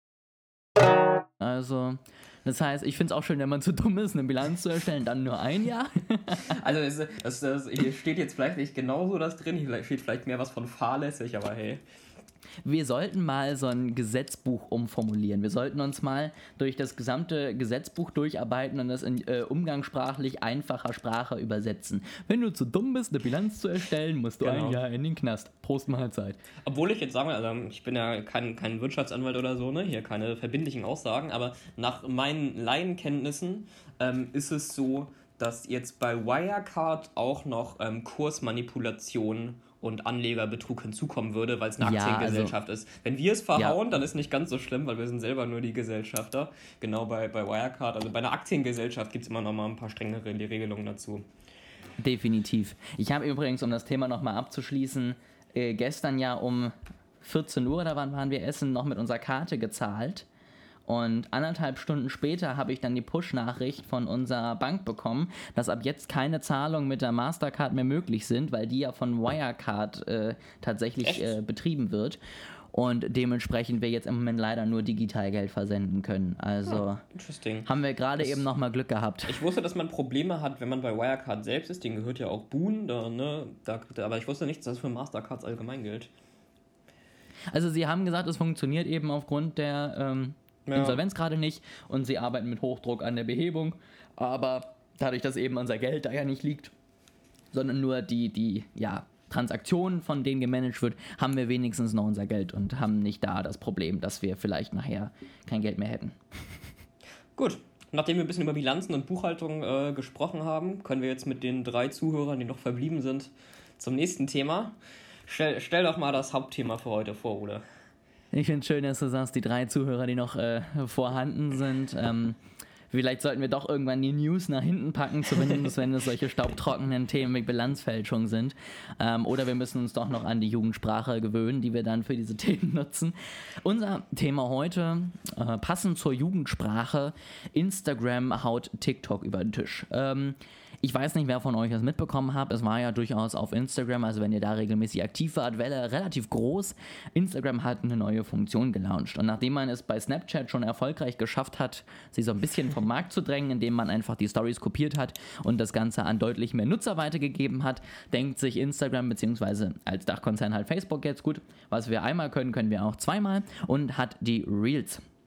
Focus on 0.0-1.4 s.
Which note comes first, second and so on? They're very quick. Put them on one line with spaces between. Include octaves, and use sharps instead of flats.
G#3 D3 F#3 D#3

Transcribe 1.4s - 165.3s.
Also, das heißt, ich finde es auch schön, wenn man zu dumm ist, eine Bilanz zu erstellen, dann nur ein Jahr. also, das, das, das, hier steht jetzt vielleicht nicht genauso das drin, hier steht vielleicht mehr was von fahrlässig, aber hey wir sollten mal so ein Gesetzbuch umformulieren. Wir sollten uns mal durch das gesamte Gesetzbuch durcharbeiten und das in äh, umgangssprachlich einfacher Sprache übersetzen. Wenn du zu dumm bist, eine Bilanz zu erstellen, musst du genau. ein Jahr in den Knast. Prost Mahlzeit. Obwohl ich jetzt sagen will, also ich bin ja kein, kein Wirtschaftsanwalt oder so, ne? hier keine verbindlichen Aussagen, aber nach meinen Laienkenntnissen ähm, ist es so, dass jetzt bei Wirecard auch noch ähm, Kursmanipulation und Anlegerbetrug hinzukommen würde, weil es eine Aktiengesellschaft ja, also, ist. Wenn wir es verhauen, ja. dann ist nicht ganz so schlimm, weil wir sind selber nur die Gesellschafter. Genau bei, bei Wirecard. Also bei einer Aktiengesellschaft gibt es immer noch mal ein paar strengere Regelungen dazu. Definitiv. Ich habe übrigens, um das Thema noch mal abzuschließen, äh, gestern ja um 14 Uhr, da wann waren wir essen, noch mit unserer Karte gezahlt. Und anderthalb Stunden später habe ich dann die Push-Nachricht von unserer Bank bekommen, dass ab jetzt keine Zahlungen mit der Mastercard mehr möglich sind, weil die ja von Wirecard äh, tatsächlich äh, betrieben wird. Und dementsprechend wir jetzt im Moment leider nur digital Geld versenden können. Also Interesting. haben wir gerade eben nochmal Glück gehabt. Ich wusste, dass man Probleme hat, wenn man bei Wirecard selbst ist. Den gehört ja auch Boon, da, ne? Da, aber ich wusste nicht, dass das für Mastercards allgemein gilt. Also sie haben gesagt, es funktioniert eben aufgrund der ähm, Ja. Insolvenz gerade nicht und sie arbeiten mit Hochdruck an der Behebung. Aber dadurch, dass eben unser Geld da ja nicht liegt, sondern nur die, die ja, Transaktionen, von denen gemanagt wird, haben wir wenigstens noch unser Geld und haben nicht da das Problem, dass wir vielleicht nachher kein Geld mehr hätten. Gut. Nachdem wir ein bisschen über Bilanzen und Buchhaltung äh, gesprochen haben, können wir jetzt mit den drei Zuhörern, die noch verblieben sind, zum nächsten Thema. Stell, stell doch mal das Hauptthema für heute vor, Ole. Ich finde es schön, dass du sagst, die drei Zuhörer, die noch äh, vorhanden sind. Ähm, vielleicht sollten wir doch irgendwann die News nach hinten packen, zumindest wenn es solche staubtrockenen Themen wie Bilanzfälschung sind. Ähm, oder wir müssen uns doch noch an die Jugendsprache gewöhnen, die wir dann für diese Themen nutzen. Unser Thema heute, äh, passend zur Jugendsprache, Instagram haut TikTok über den Tisch. Ähm, ich weiß nicht, wer von euch das mitbekommen hat. Es war ja durchaus auf Instagram, also wenn ihr da regelmäßig aktiv wart, Welle relativ groß. Instagram hat eine neue Funktion gelauncht. Und nachdem man es bei Snapchat schon erfolgreich geschafft hat, sie so ein bisschen vom Markt zu drängen, indem man einfach die Stories kopiert hat und das Ganze an deutlich mehr Nutzer weitergegeben hat, denkt sich Instagram beziehungsweise als Dachkonzern halt Facebook jetzt gut, was wir einmal können, können wir auch zweimal und hat die Reels